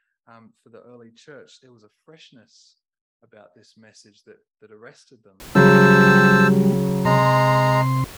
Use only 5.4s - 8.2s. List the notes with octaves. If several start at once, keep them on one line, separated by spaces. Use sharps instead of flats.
C#3 F#3 G3 C5 A5 E6
C3 G#3 A#5 C6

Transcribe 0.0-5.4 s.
um, for the early church, there was a freshness about this message that, that arrested them.